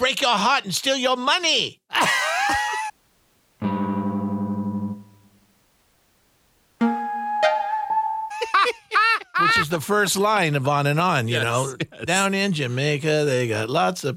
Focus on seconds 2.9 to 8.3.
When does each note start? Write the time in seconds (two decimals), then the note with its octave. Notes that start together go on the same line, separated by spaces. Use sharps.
3.62 G#2 G3
6.81 A#3 G#5
7.43 D#5 F5 G5
7.90 A5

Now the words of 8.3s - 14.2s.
Which is the first line of On and On, you Yes, know. yes. Down in Jamaica, they got lots of